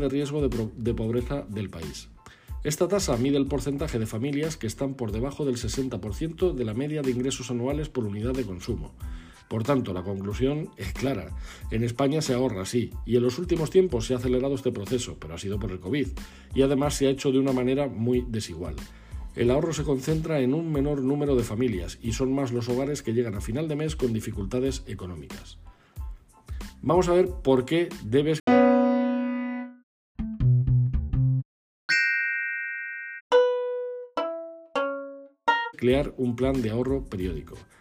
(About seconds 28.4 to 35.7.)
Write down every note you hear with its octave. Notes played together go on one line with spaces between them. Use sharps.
B3 C#4
A3
B2
B2
D2
C3
F#6 G6 A#6 C7 D7 E7
B4
E4
C#4
A#4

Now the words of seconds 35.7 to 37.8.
crear un plan de ahorro periódico.